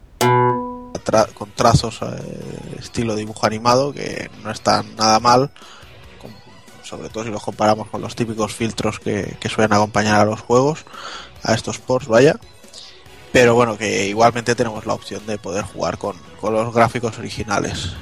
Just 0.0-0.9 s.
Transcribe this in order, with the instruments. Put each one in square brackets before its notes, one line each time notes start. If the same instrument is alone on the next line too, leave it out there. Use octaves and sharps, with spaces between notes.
[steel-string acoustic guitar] B2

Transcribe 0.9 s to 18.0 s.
con trazos eh, estilo dibujo animado que no están nada mal, sobre todo si los comparamos con los típicos filtros que, que suelen acompañar a los juegos, a estos ports, vaya. Pero bueno, que igualmente tenemos la opción de poder jugar con, con los gráficos originales.